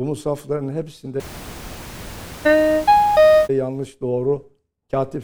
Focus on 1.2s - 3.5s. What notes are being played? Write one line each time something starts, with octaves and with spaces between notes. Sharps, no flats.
D#4
G#5
D#5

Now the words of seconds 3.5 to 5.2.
yanlış doğru katip